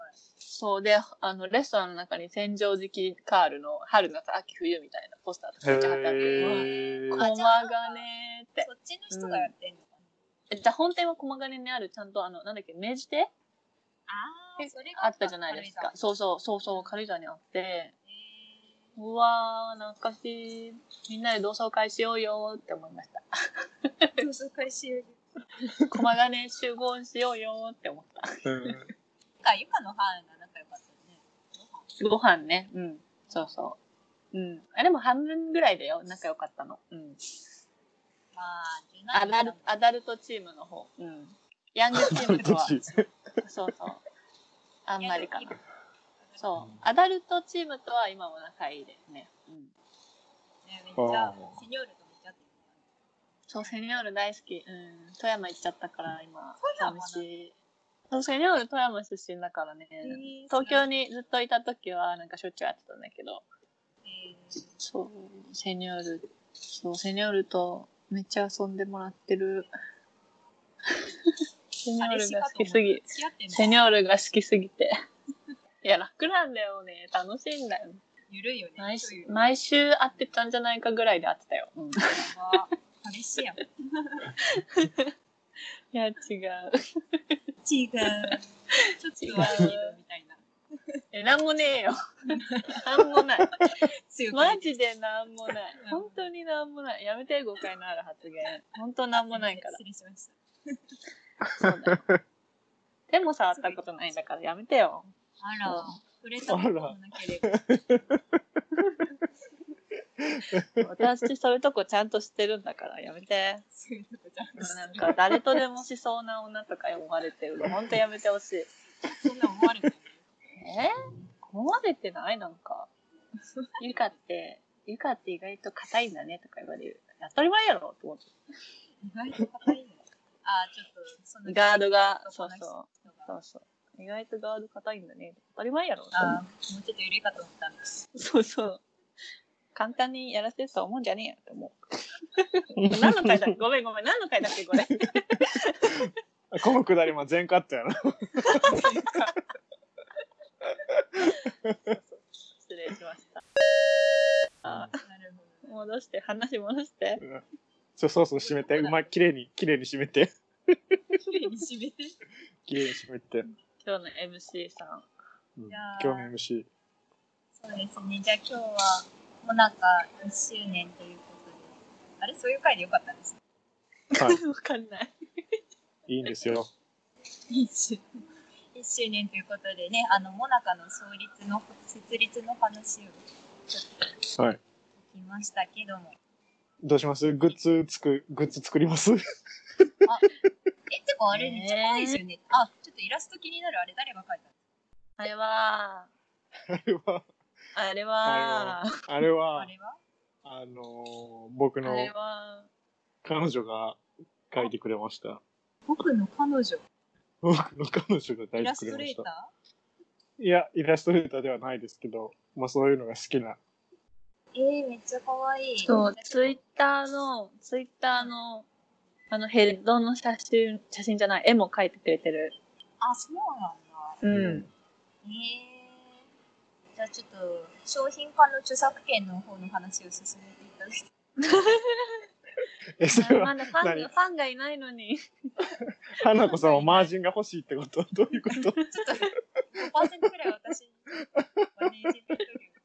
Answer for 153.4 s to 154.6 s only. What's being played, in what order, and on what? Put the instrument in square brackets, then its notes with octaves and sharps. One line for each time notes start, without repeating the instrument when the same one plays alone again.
[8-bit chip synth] C#5 D#5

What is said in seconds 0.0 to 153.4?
そうで、あの、レストランの中に戦場時期カールの春夏秋冬みたいなポスターとかめっちゃ貼ってあって、うわへー。って。そっちの人がやってんのかな。えじゃあ本店は駒金にあるちゃんとあの、なんだっけ、明治亭あー、それがあったじゃないですか。そうそう、そうそう、軽井沢にあって、へうわー、懐かしい。みんなで同窓会しようよって思いました。ー同窓会しよう。駒金集合しようよって思った。うんあ、ゆかの班が仲良かったよね。ご飯ご飯ね。うん。そうそう。うん。あ、でも半分ぐらいだよ。仲良かったの。うん。まあ、アダル17、アダルトチームの方。うん。ヤングチームとは、そうそう。あんまりかな。う。そう。アダルトチームとは今も仲いいですね。うん。ね、めっちゃセニョールとめっちゃ会ってるそう、セニョール大好き。うん。富山行っちゃったから、今。富山寂しい。そう、セニョール富山出身だからね。東京にずっといた時は、なんかしょっちゅう会ってたんだけど。えーそう、セニョール、そう、セニョールとめっちゃ遊んでもらってる。セニョールが好きすぎ、セニョールが好きすぎて。いや、楽なんだよね。楽しいんだよ。ゆるいよね。毎週、そういうの毎週会ってたんじゃないかぐらいで会ってたよ。うん、いやば彼氏やん。違う。や、違う。ちょっとはヒーローみたいな。え、なんもねえよ。なんもない。マジでなんもない。うん本当になんもない。やめて、誤解のある発言。本当なんもないから失。礼しました。そうだよ。手も触ったことないんだからやめてよ。あら、触れたこともなければ。私そういうとこちゃんと知ってるんだからやめて。そういうとこじゃん。なんか誰とでもしそうな女とか思われてるの。ほんとやめてほしい。そんな思われてる。え？思われてない？なんか。ゆかって、ゆかって意外と硬いんだねとか言われる。当たり前やろと思って。意外と硬いの？あー、ちょっと、そのガードが、そう男そう。そがうそう。意外とガード硬いんだね。当たり前やろ。あー、もうちょっと緩いかと思ったんです。そうそう。簡単にやらせると思うんじゃねえよって思う。何の回だっけ？ごめんごめん。何の回だっけこれ？このくだりも全カットやな。失礼しました。